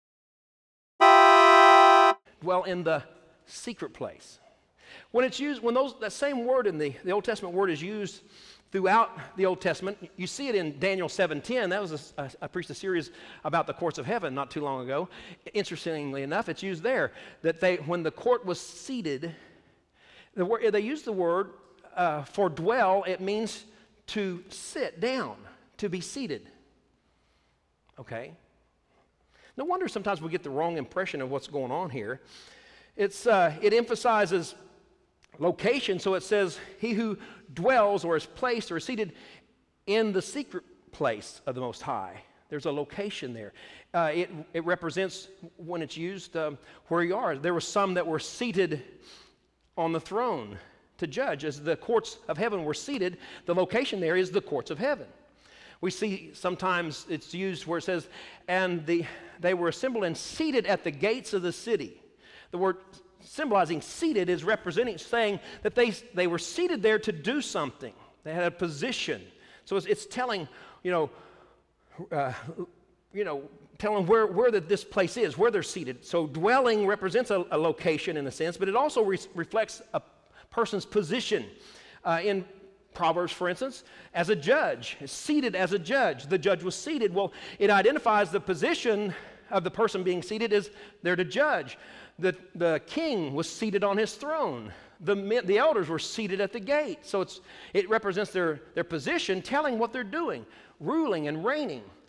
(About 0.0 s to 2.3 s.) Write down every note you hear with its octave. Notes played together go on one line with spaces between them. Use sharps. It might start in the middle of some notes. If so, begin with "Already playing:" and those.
F4 G4 E5 G5 B5 D#6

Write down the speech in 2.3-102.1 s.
dwell in the secret place. When it's used, when those, that same word in the, the Old Testament word is used throughout the Old Testament, you see it in Daniel 7.10. That was a, a, I preached a series about the courts of heaven not too long ago. Interestingly enough, it's used there that they, when the court was seated, the they use the word uh, for dwell. It means to sit down, to be seated. Okay. No wonder sometimes we get the wrong impression of what's going on here. It's, uh, it emphasizes location. So it says, He who dwells or is placed or is seated in the secret place of the Most High. There's a location there. Uh, it, it represents, when it's used, um, where you are. There were some that were seated on the throne to judge. As the courts of heaven were seated, the location there is the courts of heaven. We see sometimes it's used where it says, and the, they were assembled and seated at the gates of the city. The word symbolizing seated is representing, saying that they, they were seated there to do something. They had a position. So it's, it's telling, you know, uh, you know, telling where, where the, this place is, where they're seated. So dwelling represents a, a location in a sense, but it also re- reflects a person's position. Uh, in Proverbs, for instance, as a judge, seated as a judge. The judge was seated. Well, it identifies the position of the person being seated as there to judge. The, the king was seated on his throne. The, the elders were seated at the gate. So it's, it represents their, their position, telling what they're doing, ruling and reigning.